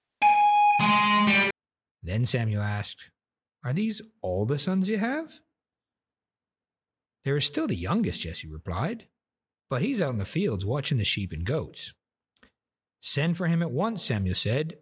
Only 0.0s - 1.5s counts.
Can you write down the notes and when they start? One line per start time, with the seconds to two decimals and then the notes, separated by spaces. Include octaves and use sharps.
0.22 G#5
0.80 G#3
1.27 G3